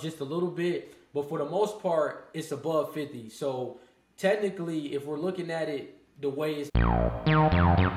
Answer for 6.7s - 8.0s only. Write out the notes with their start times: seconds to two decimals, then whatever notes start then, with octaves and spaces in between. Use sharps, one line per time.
6.75 A#1
7.26 D#3
7.52 F2
7.78 F#2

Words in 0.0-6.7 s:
just a little bit. But for the most part, it's above 50. So technically, if we're looking at it the way it's